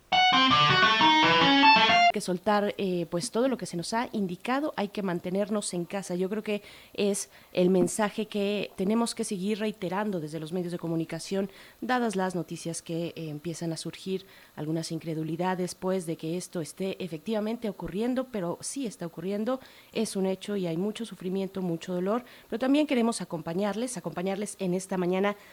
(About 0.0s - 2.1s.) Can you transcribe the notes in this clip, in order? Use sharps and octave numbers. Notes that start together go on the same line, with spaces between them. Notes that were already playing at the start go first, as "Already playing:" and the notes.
F#5
C4
D3
F#4
A3
D#4
E3
C#4
A5
A3
F5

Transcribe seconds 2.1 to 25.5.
que soltar eh, pues todo lo que se nos ha indicado, hay que mantenernos en casa. Yo creo que es el mensaje que tenemos que seguir reiterando desde los medios de comunicación, dadas las noticias que eh, empiezan a surgir, algunas incredulidades pues de que esto esté efectivamente ocurriendo, pero sí está ocurriendo, es un hecho y hay mucho sufrimiento, mucho dolor, pero también queremos acompañarles, acompañarles en esta mañana